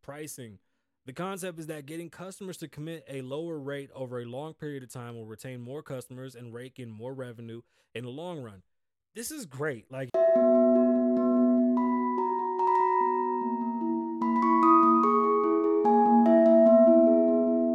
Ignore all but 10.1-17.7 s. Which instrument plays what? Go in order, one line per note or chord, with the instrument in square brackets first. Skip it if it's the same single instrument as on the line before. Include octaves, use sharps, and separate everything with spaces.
[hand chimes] F#4 E5
B3
B3
F#4
B3
B3
F#4
B3
F#4 B5
F#4
F#4 A#5
F#4
F#4 A#5
B5
F#4 A#5
B3
B3
A#3
A#3
E4
E4
A#3 B5
B5
E4 C#6
E4 D#6
A#3 D#6
G#4 C#6
G#4
E4
G#4
A#3 G#5
A#3
E4 E5
A#3 E5
B3 E5
E4
G#4
B3
E4